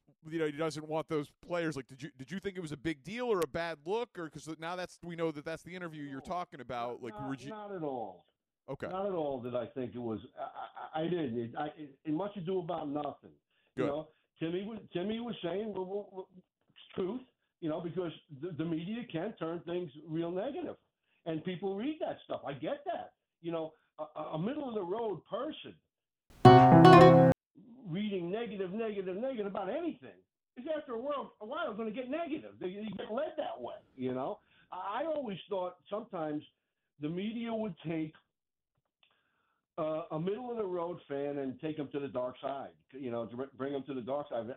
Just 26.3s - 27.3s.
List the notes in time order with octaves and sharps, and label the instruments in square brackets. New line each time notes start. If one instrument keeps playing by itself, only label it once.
[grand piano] C3 [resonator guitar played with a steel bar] F#4
[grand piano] E3
[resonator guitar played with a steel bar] F#4
F4
[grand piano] C4 [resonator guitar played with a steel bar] F#4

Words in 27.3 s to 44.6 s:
reading negative, negative, negative about anything is after a while, a while going to get negative. They, they get led that way, you know. I always thought sometimes the media would take uh, a middle of the road fan and take them to the dark side, you know, to bring them to the dark side.